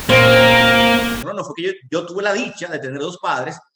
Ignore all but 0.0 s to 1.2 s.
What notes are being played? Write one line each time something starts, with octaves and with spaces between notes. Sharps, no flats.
A#2 A#3 C4 C#4